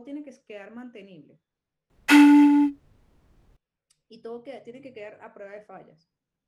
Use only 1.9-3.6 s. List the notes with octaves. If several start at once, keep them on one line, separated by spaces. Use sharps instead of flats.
D4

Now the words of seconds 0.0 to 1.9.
tiene que quedar mantenible